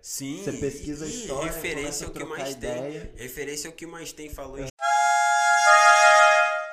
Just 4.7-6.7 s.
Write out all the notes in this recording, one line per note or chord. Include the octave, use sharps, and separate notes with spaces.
F5 G#5
D#5